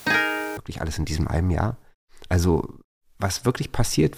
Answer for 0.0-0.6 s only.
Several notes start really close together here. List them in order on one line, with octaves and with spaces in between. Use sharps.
D#4 G#4 A#4